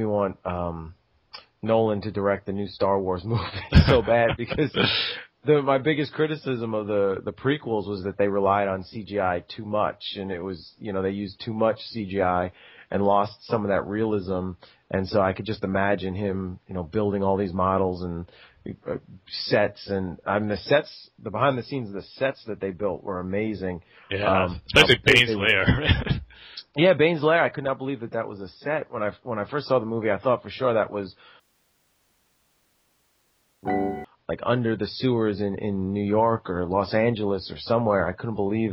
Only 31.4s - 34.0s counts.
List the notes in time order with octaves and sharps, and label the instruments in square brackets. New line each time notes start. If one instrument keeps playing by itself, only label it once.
[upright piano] D2 F#5 B6 [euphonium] G2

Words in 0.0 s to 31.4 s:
want um Nolan to direct the new Star Wars movie so bad because the my biggest criticism of the the prequels was that they relied on CGI too much and it was you know they used too much CGI and lost some of that realism. And so I could just imagine him you know building all these models and uh, sets and I mean the sets the behind the scenes the sets that they built were amazing. Yeah um, especially Bane's lair yeah Bane's lair I could not believe that that was a set. When I when I first saw the movie I thought for sure that was